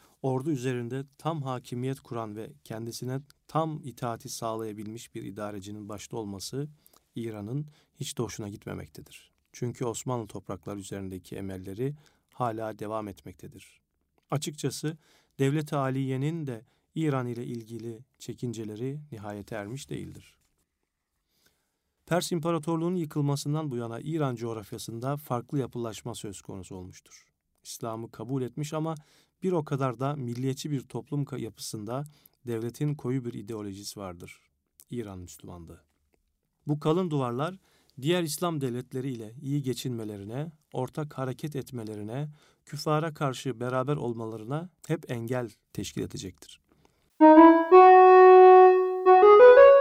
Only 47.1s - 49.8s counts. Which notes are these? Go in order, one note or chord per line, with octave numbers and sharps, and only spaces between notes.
D#4
E4
F#4
F#4
G#4
B4
C#5